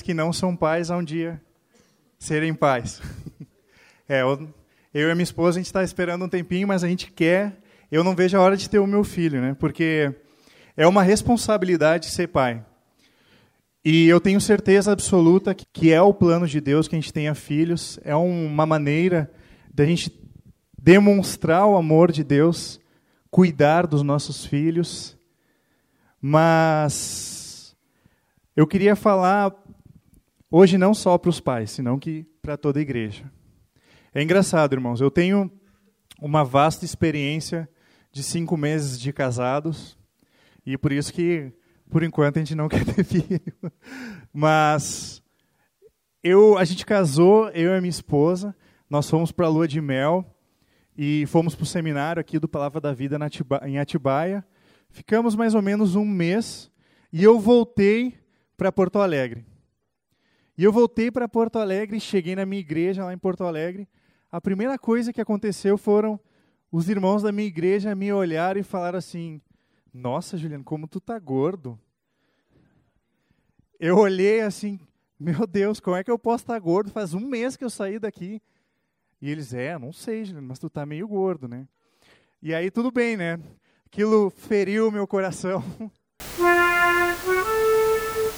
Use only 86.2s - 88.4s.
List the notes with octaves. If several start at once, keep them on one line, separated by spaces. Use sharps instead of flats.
F4
F#4
A4